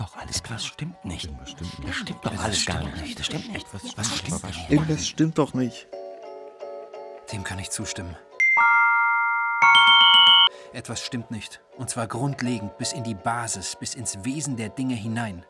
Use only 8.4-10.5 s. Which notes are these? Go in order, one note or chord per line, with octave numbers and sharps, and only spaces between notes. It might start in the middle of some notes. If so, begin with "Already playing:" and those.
Already playing: C7
A#5 D6 F6
A#5 C#6 F6 C#7
G7
G7
F#7
F#7
G7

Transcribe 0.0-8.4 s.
doch alles. Etwas stimmt nicht. Das stimmt Das nicht. stimmt doch Das alles gar stimmt nicht. Das stimmt nicht. Was stimmt nicht? Irgendwas stimmt doch nicht. Dem kann ich zustimmen.